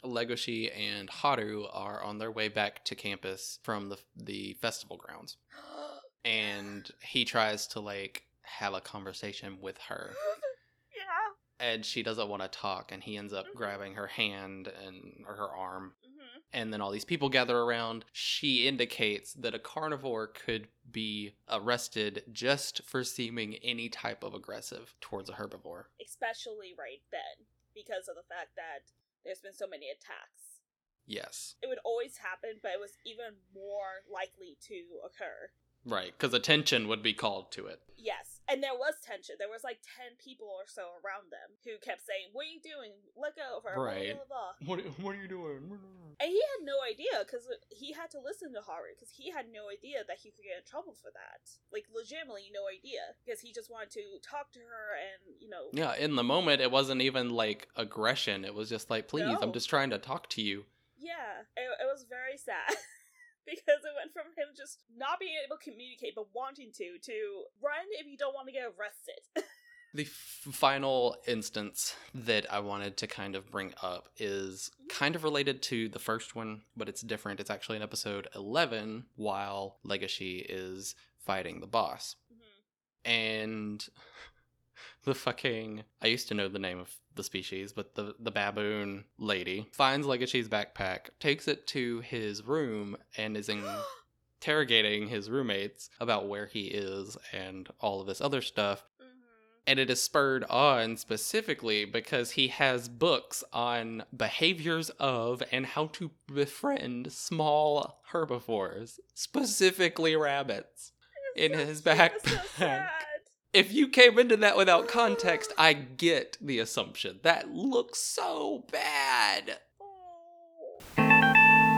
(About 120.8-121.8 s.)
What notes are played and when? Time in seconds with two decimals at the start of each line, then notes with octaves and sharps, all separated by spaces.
120.98 D#3 A3 C4
121.10 A5
121.22 G5
121.35 A5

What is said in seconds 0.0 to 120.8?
Legoshi and Haru are on their way back to campus from the the festival grounds and he tries to like have a conversation with her yeah. and she doesn't want to talk and he ends up Mhm. grabbing her hand and or her arm hmm and then all these people gather around. She indicates that a carnivore could be arrested just for seeming any type of aggressive towards a herbivore. Especially right then, because of the fact that there's been so many attacks. Yes. It would always happen, but it was even more likely to occur. Right, because attention would be called to it. Yes, and there was tension. There was like ten people or so around them who kept saying, "What are you doing? Let go of her." Right. Blah, blah, blah. What, what are you doing? And he had no idea because he had to listen to Haru because he had no idea that he could get in trouble for that. Like legitimately, no idea because he just wanted to talk to her and you know. Yeah, in the moment, it wasn't even like aggression. It was just like, please, No. I'm just trying to talk to you. Yeah, it, it was very sad. because it went from him just not being able to communicate but wanting to to run if you don't want to get arrested. The f- final instance that I wanted to kind of bring up is kind of related to the first one, but it's different. It's actually in episode 11 while Legoshi is fighting the boss. Mhm. And the fucking I used to know the name of the species, but the the baboon lady finds Legoshi's backpack, takes it to his room and is interrogating his roommates about where he is and all of this other stuff Mhm. and it is spurred on specifically because he has books on behaviors of and how to befriend small herbivores, specifically rabbits, in So his backpack. If you came into that without context, I get the assumption. That looks so bad. Oh.